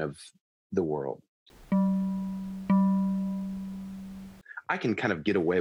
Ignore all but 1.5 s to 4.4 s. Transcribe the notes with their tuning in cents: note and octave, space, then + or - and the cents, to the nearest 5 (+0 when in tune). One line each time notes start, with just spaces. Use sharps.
G3 -45
G3 -35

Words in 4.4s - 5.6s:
I can kind of get away